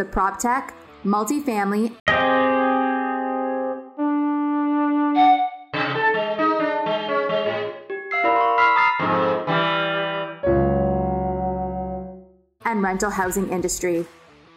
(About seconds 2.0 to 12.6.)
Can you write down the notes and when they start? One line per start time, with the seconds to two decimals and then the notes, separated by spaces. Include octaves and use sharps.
2.08 C4 G4 G#4 D#5
3.99 D4
5.16 F#5
5.73 C3
5.95 A4
6.14 G#3
6.39 D#4
6.60 D4
6.86 G#3
7.08 C#4
7.29 G#3
7.46 A2
7.90 G4
8.11 F5 E6 C7
8.24 E4 A#4 D5 B5 E6
8.36 C6 C#6
8.58 B5 E6 F6 B6 C7
8.76 A#5 D#6 F6 A6 C7
8.99 F2 G#2
9.47 E3 G3
10.43 C#2 F#3 C#5